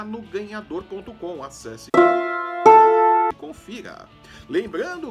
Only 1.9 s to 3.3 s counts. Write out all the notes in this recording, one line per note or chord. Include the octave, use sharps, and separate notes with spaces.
F4 E5
A4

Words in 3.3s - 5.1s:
e confira. Lembrando